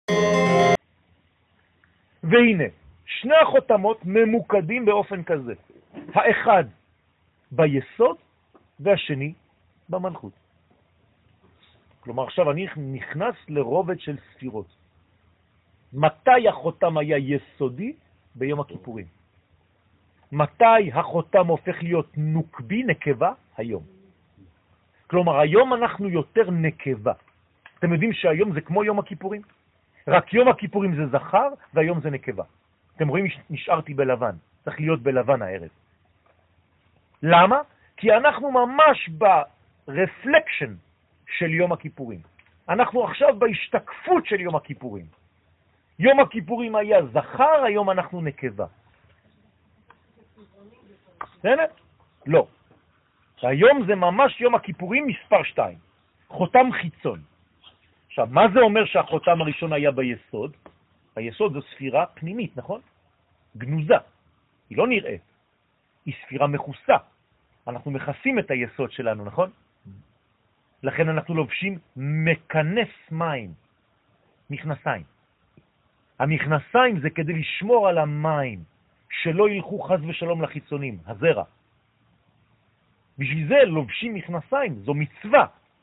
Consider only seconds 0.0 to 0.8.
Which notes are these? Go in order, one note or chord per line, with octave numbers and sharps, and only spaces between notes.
F2 G#3
C4
C3 F3
G#3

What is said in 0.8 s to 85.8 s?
והנה, שני החותמות ממוקדים באופן כזה, האחד ביסוד והשני במלכות. כלומר, עכשיו אני נכנס לרובד של ספירות. מתי החותם היה יסודי? ביום הכיפורים. מתי החותם הופך להיות נוקבי, נקבה? היום. כלומר, היום אנחנו יותר נקבה. אתם יודעים שהיום זה כמו יום הכיפורים? רק יום הכיפורים זה זכר והיום זה נקבה. אתם רואים, נשארתי בלבן, צריך להיות בלבן הערב. למה? כי אנחנו ממש ברפלקשן של יום הכיפורים. אנחנו עכשיו בהשתקפות של יום הכיפורים. יום הכיפורים היה זכר, היום אנחנו נקבה. בסדר? לא. היום זה ממש יום הכיפורים מספר 2, חותם חיצון. עכשיו, מה זה אומר שהחותם הראשון היה ביסוד? היסוד זו ספירה פנימית, נכון? גנוזה, היא לא נראית, היא ספירה מכוסה. אנחנו מכסים את היסוד שלנו, נכון? לכן אנחנו לובשים מכנס מים, מכנסיים. המכנסיים זה כדי לשמור על המים, שלא ילכו חז ושלום לחיצונים, הזרע. בשביל זה לובשים מכנסיים, זו מצווה.